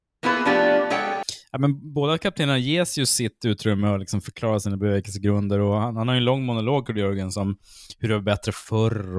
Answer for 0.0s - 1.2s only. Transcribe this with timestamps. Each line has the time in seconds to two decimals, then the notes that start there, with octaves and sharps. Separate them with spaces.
0.23 A#3 B3 E4 F4 G#4 B4
0.45 F3 A3 B3 D4 F4 G4
0.90 G#3 G4 A4 C#5 F#5 G5